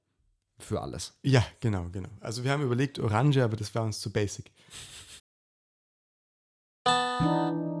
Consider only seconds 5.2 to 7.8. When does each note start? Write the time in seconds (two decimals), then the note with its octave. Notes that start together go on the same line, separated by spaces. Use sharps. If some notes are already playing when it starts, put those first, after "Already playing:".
6.86 B3 A5
7.20 E3 D4 D#4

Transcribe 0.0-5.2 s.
für alles. Ja, genau, genau. Also wir haben überlegt Orange, aber das war uns zu basic.